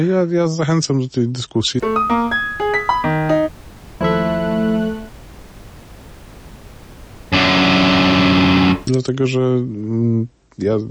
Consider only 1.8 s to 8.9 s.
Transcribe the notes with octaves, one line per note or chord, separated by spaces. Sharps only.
A3
D#6
A#3
G#6
G#4
B6
B5
D#3
D#4
D#2 F3 A3 E4 A4 C5 E5 F#6
F#2 D3